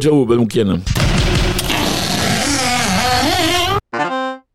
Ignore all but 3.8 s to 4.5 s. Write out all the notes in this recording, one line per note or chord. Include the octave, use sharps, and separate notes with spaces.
A#2
D3
F3
C4